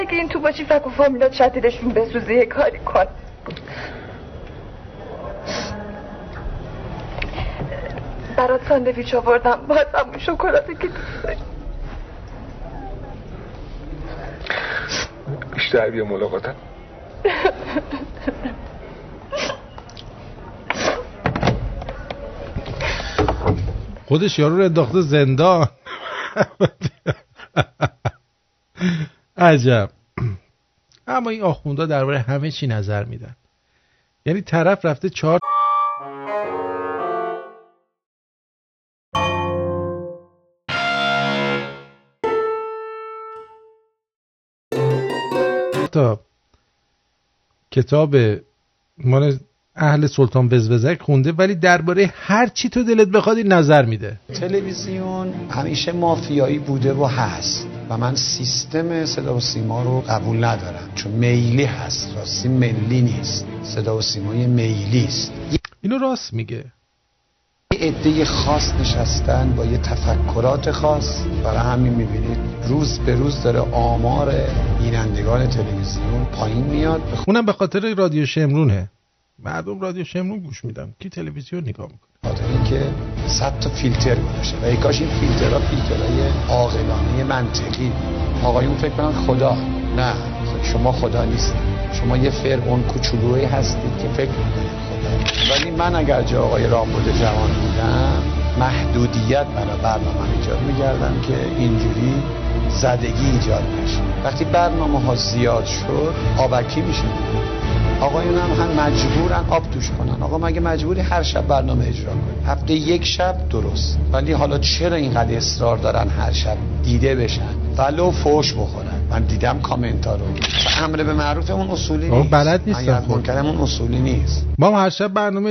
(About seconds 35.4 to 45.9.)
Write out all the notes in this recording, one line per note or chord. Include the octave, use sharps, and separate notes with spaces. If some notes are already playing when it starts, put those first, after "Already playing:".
D5 G#5 A#5 C#6 D6
C#3
G#3
F#2 A2 D#3
F3 A3 F#4 G4
F#2 D#3 F3 C5 E5 A5 C#6
C#2 F5
A4
C3 A4
G4
A#5
F#4 C5
A2 D3 F#3 C4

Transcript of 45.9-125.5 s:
تا کتاب مال اهل سلطان بزبزک خونده ولی درباره هر چی تو دلت بخواد این نظر میده. تلویزیون همیشه مافیایی بوده و هست و من سیستم صدا و سیما رو قبول ندارم چون میلی هست. راستی ملی نیست. صدا و سیمای میلی است. اینو راست میگه. یه عده خاص نشستن با یه تفکرات خاص. برای همین می‌بینید روز به روز داره آمار بینندگان تلویزیون پایین میاد. اونم به خاطر رادیو شمرونه. مردم رادیو شمرون گوش میدم کی تلویزیون نگاه می‌کنه؟ خاطر اینکه صد تا فیلتر گذاشته و ای کاش این فیلترها فیلترهای عاقلانه منطقی آقایون فکر کنن خدا. نه شما خدا نیستید. شما یه فرعون کوچولویی هستید که فکر ولی من اگر جا آقای رامبد جوان بودم محدودیت برای برنامه ایجاد میگردم که اینجوری زدگی ایجاد نشه. وقتی برنامه ها زیاد شد آبکی میشه آقایون هم هم مجبورن آب توش کنن. آقا مگه مجبوری هر شب برنامه اجرا کنی؟ هفته یک شب درست. ولی حالا چرا اینقدر اصرار دارن هر شب دیده بشن؟ ولو فوش بخورن. من دیدم کامنت ها رو امر به معروف اون اصولی نیست. بلد نیستم منکرم اون اصولی نیست. ما هر شب برنامه